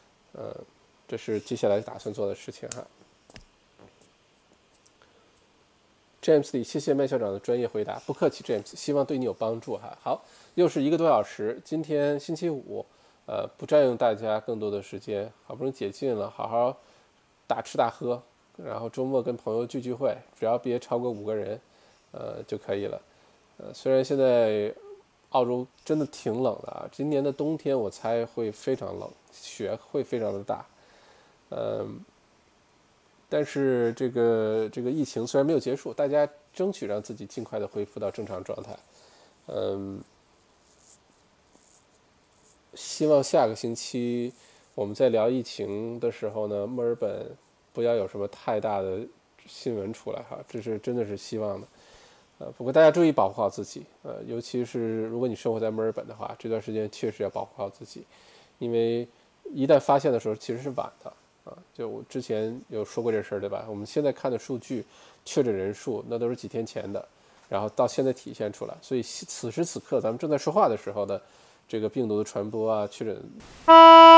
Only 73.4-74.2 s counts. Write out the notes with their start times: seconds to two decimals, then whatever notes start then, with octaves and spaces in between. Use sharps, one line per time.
73.69 E4